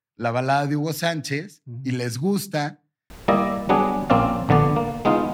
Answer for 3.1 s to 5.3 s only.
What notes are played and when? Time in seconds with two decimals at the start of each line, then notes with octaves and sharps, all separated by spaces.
3.28 G3 A#3 E4 D5 D#5
3.69 F#3 G3 B3 D4 G#4
4.10 A#1 A#3 C4 C#4 D5 F5
4.49 A#1 D3 B3 D5
4.76 A#3
5.05 G#3 B3 D#4 F4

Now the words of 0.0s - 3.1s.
la balada de Hugo Sánchez Ujú. y les gusta